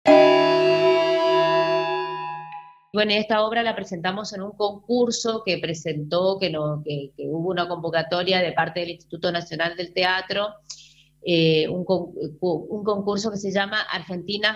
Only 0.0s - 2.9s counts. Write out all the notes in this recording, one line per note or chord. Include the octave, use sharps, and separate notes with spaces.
D4 E4 F#4 D#5 G5 G#5 B5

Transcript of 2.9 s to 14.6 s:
bueno, esta obra la presentamos en un concurso que presentó, que, no, que, hubo una convocatoria de parte del Instituto Nacional del Teatro, eh, un, un concurso que se llama Argentina